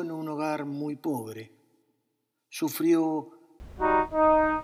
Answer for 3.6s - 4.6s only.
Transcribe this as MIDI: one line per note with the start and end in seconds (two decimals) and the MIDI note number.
3.79 4.01 55
3.79 4.01 63
3.79 4.01 66
3.79 4.01 82
4.13 4.56 63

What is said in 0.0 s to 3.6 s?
en un hogar muy pobre. Sufrió